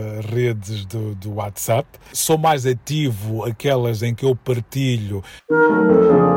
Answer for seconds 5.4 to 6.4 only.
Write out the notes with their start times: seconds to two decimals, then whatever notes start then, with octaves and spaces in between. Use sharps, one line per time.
5.50 D#3 A#4
5.69 F#3 A3 A#4
5.89 F2 A4
6.09 C#3 F3 A#3 D4 G#4